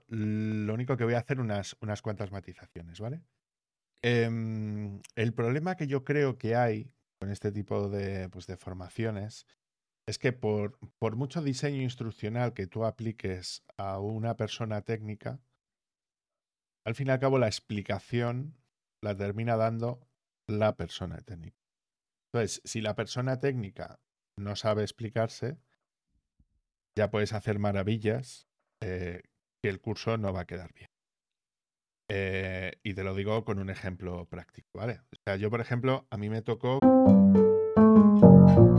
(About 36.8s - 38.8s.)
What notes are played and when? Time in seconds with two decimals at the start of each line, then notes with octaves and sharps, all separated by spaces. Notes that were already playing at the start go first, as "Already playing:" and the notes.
36.82 C4
37.06 G2
37.35 A4
37.77 A3
37.96 G#3
38.22 F#1
38.57 A#1